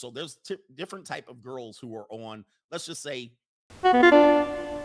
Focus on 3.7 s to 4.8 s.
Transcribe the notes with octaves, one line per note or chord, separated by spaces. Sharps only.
F#4
B3
F4
D4